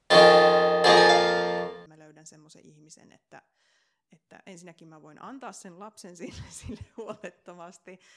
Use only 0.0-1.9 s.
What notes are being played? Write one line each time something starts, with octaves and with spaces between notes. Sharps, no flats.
F2 D#3 C#4 F4
F2 F3 A#3 G#4
G#5
F5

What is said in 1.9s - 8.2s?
mä löydän semmoisen ihmisen, että, että ensinnäkin mä voin antaa sen lapsen sille, sille huolettomasti,